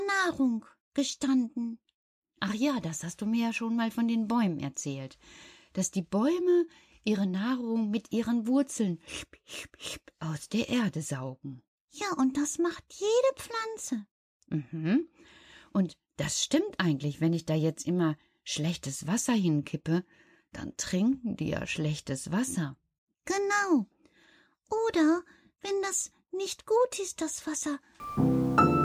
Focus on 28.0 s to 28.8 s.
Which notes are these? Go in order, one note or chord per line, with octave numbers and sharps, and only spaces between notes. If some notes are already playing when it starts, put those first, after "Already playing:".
Already playing: D6
C2 C3 E3
E2 D3 F3 E6